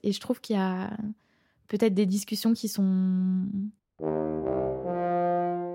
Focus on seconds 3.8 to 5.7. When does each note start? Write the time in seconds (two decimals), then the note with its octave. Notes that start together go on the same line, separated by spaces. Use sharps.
4.01 D#2
4.42 C2
4.85 F3